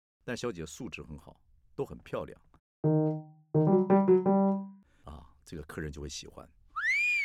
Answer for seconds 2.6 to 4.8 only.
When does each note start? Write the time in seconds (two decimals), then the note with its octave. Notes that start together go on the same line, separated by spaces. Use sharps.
2.84 D#3
3.54 D#3
3.67 G3
3.72 F#3
3.90 G3
4.08 F#3
4.26 G3